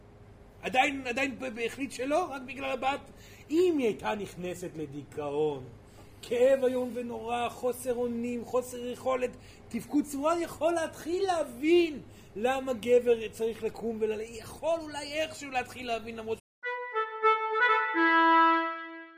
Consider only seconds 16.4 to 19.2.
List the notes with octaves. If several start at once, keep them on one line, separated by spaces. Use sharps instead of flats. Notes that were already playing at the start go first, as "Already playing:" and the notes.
B4
A4
A4
A4
B4
A4
E4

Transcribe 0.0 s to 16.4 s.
עדיין, עדיין החליט שלא, רק בגלל הבת. אם היא הייתה נכנסת לדיכאון, כאב איום ונורא, חוסר אונים, חוסר יכולת, תפקוד צורה, יכול להתחיל להבין למה גבר צריך לקום ול... יכול אולי איכשהו להתחיל להבין, למרות